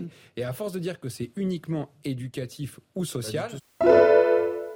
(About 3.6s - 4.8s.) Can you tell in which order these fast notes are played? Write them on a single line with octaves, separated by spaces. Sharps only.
E5 F4 B4 A4 D5